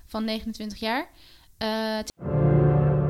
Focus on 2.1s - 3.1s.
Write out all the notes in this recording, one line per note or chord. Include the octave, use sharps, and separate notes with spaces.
A#1 D#2 D3 F3 F#3